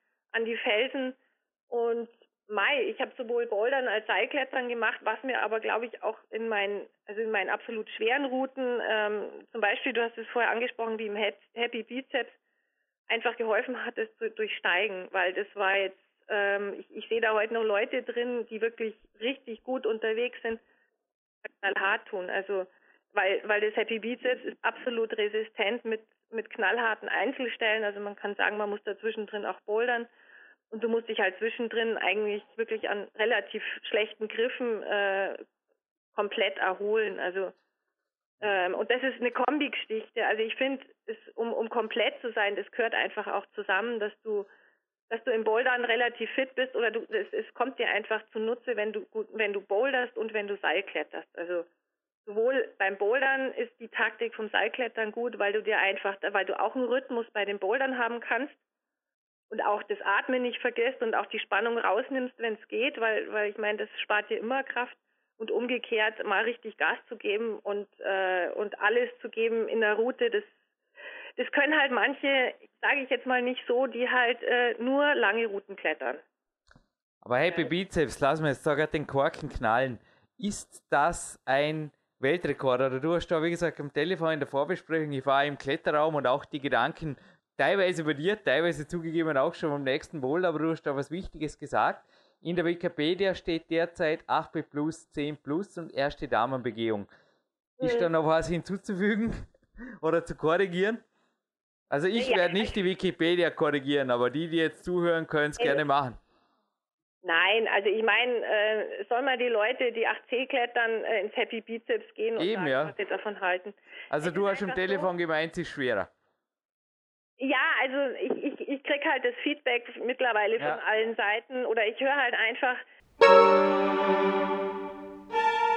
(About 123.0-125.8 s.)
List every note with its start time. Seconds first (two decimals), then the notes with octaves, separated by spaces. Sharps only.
123.21 G3 D4 A#4 C#5 E6
125.32 A#4 A5